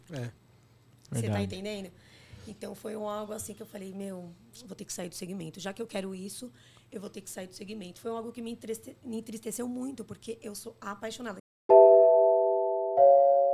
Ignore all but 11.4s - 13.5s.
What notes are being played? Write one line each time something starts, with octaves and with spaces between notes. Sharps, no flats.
G4 B4 E5 A5
C#5 F5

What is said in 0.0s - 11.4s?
É. Você tá Verdade. entendendo? Então foi um algo assim que eu falei, meu, vou ter que sair do segmento. Já que eu quero isso, eu vou ter que sair do segmento. Foi algo que me, entriste- me entristeceu muito, porque eu sou apaixonada.